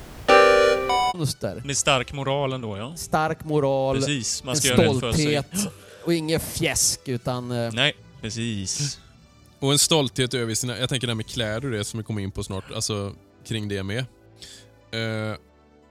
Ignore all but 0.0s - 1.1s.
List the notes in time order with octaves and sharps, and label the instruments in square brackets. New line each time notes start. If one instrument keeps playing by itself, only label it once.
[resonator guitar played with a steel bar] C4 G4 [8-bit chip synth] A#4 B4 D5
[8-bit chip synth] F#5 B5